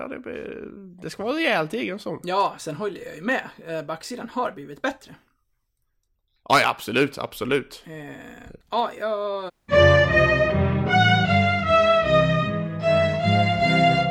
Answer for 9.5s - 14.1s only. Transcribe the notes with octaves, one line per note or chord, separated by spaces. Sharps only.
F2 C#3 F3 D5
C#2 C3 F3 D#5
F2 C3 D#3 G3
A2 E3 G3 F#5
G2 D3 G3 F5
D#2 D#3 G#3 E5
C2 C3 E3 D#5
G#2 E3 G#3
F#2 D#3 G#3 E5
G#2 F3 G#3 F5
C#2 C3 E3 G3 F5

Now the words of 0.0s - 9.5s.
jag. det, det ska vara rejält egen sång. ja sen håller jag ju med. Eh, Backsidan har blivit bättre. Ja, ja, absolut, absolut. Eh, ja, ja,